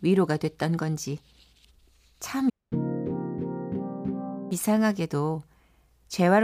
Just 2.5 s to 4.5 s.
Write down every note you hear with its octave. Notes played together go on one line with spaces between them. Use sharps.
C#3 F3 A#3 D#4 A#4
F3 C4 G4 A#4
F3 C4 G4 A#4
G3 C4 G4
G3 C4 G4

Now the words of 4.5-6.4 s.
이상하게도 재활